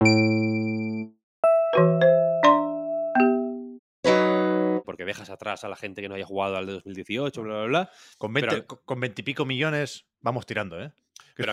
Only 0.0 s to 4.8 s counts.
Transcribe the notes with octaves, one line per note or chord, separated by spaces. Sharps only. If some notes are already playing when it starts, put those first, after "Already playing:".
A2 D7
E5
E3 F#4 B4
C5
D4 D5 C6
B3 G4
F#3 D#4 B4 C#5